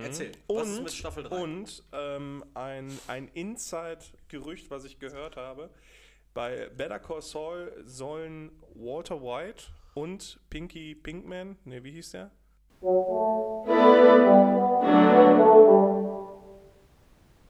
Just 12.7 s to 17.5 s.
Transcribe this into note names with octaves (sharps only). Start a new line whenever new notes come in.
F#3
A3
A3 B3 E4 B4 D5
A3
G3
B3
D3 F#3 A3 D4 F#4
B3
A3
G3